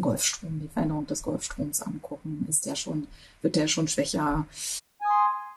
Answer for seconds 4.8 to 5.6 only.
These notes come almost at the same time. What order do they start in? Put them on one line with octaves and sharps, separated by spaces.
G#5 D#6 C6